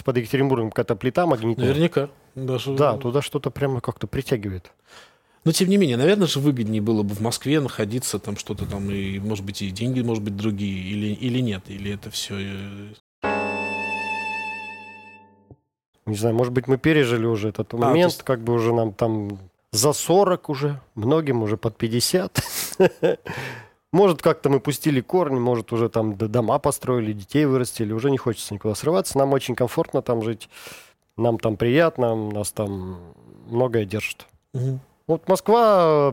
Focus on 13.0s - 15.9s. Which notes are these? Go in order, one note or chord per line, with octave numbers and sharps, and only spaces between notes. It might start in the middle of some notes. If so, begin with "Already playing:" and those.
G2 G#3 C#4 A5 E7